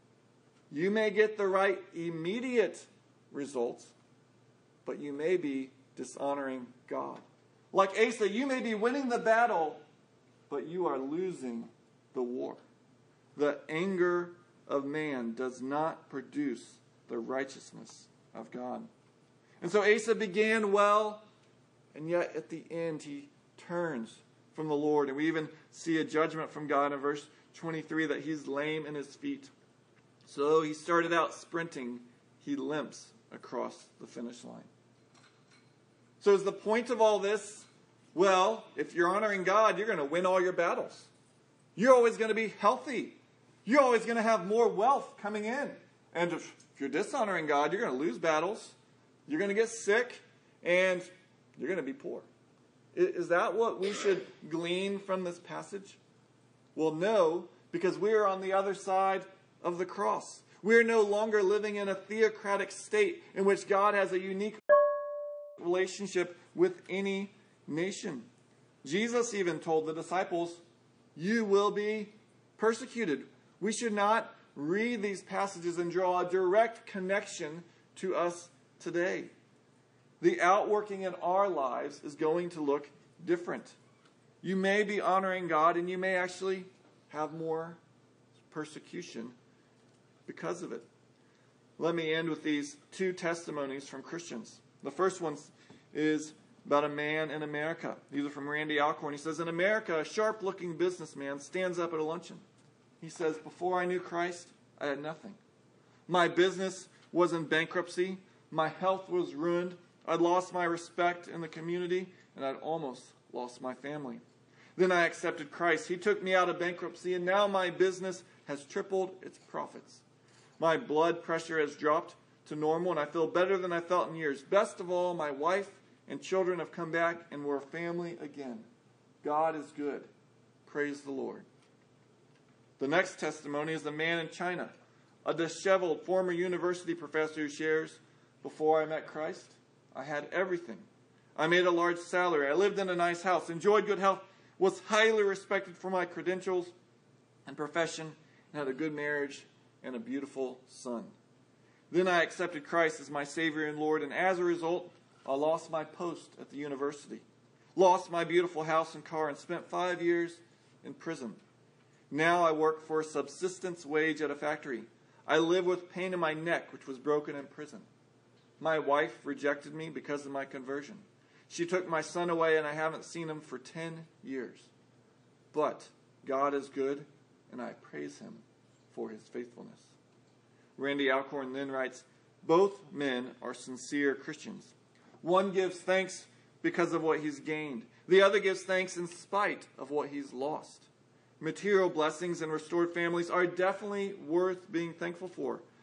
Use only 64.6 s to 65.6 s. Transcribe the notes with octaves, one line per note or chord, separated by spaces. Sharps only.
D5 C#6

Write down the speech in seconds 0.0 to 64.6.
You may get the right immediate results, but you may be dishonoring God. Like Asa, you may be winning the battle, but you are losing the war. The anger of man does not produce the righteousness of God. And so Asa began well, and yet at the end he turns from the Lord. And we even see a judgment from God in verse 23 that he's lame in his feet. So he started out sprinting, he limps across the finish line. So is the point of all this? Well, if you're honoring God, you're going to win all your battles. You're always going to be healthy. You're always going to have more wealth coming in. And if you're dishonoring God, you're going to lose battles. You're going to get sick and you're going to be poor. Is that what we should glean from this passage? Well, no, because we are on the other side of the cross. We are no longer living in a theocratic state in which God has a unique